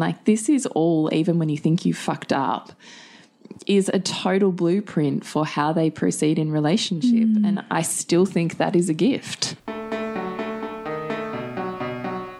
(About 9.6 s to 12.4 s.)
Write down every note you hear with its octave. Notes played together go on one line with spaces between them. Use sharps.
A3
A3
F#3
A3
A3
D#3
A3
B2
F#3
B2
F#3